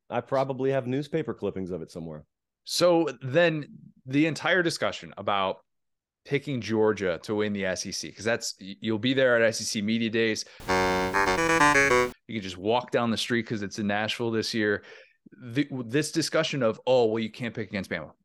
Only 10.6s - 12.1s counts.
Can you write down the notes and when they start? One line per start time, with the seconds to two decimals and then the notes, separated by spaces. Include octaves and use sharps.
10.68 F#2
11.14 G2
11.26 F#2
11.37 E3
11.49 E3
11.60 D3
11.74 C#3
11.90 B2